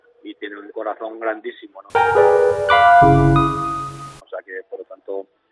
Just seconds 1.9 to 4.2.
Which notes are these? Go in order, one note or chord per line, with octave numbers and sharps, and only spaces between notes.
A#4 G5 G#5 A#5
G#4 B4 D5
F5 B5 D6 F#6
G1 C#3 E4
D#6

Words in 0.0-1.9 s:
y tiene un corazón grandísimo, ¿no?